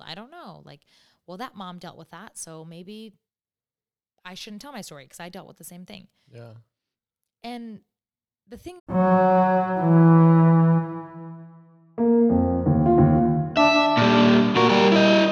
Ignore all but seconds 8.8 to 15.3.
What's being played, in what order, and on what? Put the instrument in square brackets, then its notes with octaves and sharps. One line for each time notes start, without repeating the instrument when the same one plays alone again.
[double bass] F#3
E3
[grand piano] A#3
F2
D#2
F4
D#2
[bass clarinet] D4 [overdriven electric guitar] E5
[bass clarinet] D4
[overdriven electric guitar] A#2 G3
[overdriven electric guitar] A#2 A#4 [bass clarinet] F#4
[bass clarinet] G3 [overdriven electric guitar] G4 A#4
[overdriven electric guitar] E4 D#5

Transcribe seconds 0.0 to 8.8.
I don't know. Like, well, that mom dealt with that. So maybe I shouldn't tell my story because I dealt with the same thing. Yeah. And the thing